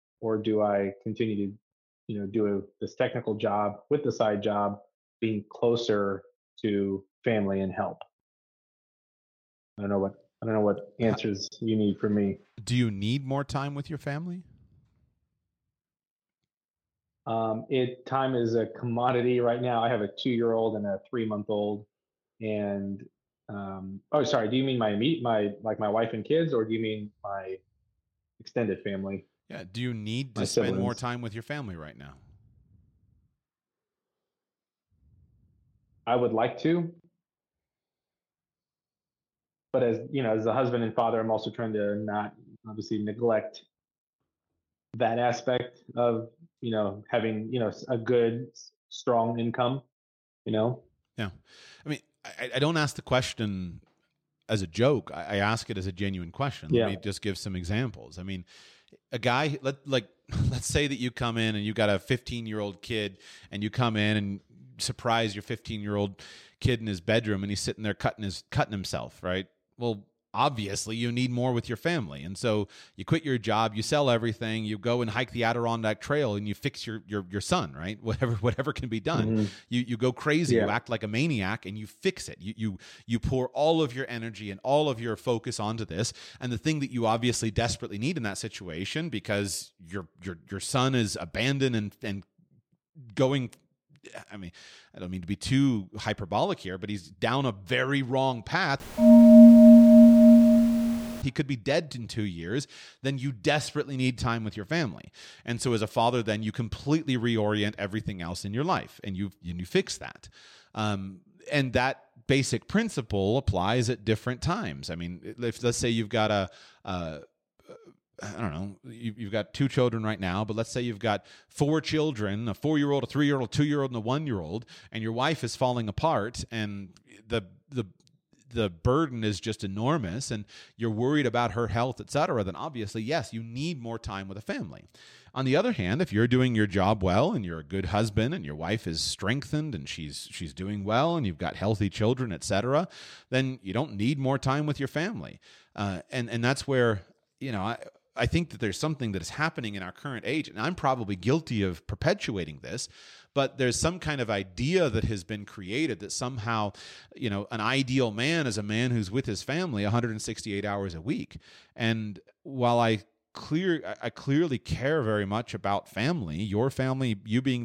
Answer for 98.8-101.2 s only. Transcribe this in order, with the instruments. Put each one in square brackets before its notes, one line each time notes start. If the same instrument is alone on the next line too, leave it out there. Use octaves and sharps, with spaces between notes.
[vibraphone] A#3 D#5